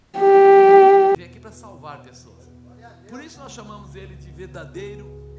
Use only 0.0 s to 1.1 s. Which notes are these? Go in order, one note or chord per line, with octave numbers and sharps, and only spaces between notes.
G4